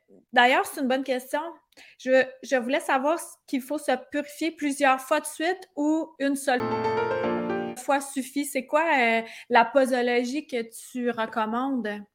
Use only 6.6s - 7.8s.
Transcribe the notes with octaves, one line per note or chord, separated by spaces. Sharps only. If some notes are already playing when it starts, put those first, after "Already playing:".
Already playing: A#2 A3 C4 D#4 A4
A4
A4
A#4
C5
F3 A#3 D4 A4
F4
G4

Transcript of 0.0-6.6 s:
d'ailleurs, c'est une bonne question. Je, je voulais savoir qu'il faut se purifier plusieurs fois de suite ou une seule